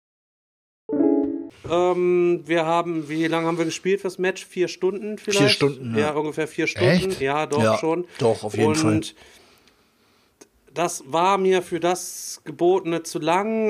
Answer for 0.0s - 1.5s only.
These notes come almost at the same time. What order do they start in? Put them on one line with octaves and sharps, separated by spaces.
A4 D4 C#4 E4 G#4